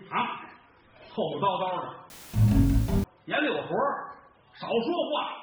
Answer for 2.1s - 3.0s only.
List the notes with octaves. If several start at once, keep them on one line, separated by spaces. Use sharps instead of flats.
A2 G#3
F#1 C#3
A1
G2 G3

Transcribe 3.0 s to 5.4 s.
眼里有活少说话，